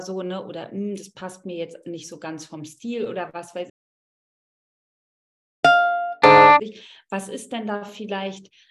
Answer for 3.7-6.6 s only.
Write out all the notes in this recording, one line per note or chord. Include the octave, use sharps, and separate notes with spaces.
F5
G#2 D3 D4